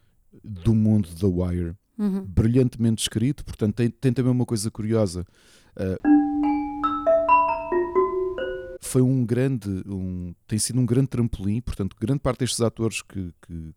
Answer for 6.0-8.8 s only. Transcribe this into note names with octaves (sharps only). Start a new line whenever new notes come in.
D4
G#5
E6
E5
B5
A#5
F4
F#4
C5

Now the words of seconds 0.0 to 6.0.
do mundo The Wire Uhum. brilhantemente escrito, portanto tem, tem também uma coisa curiosa, uh,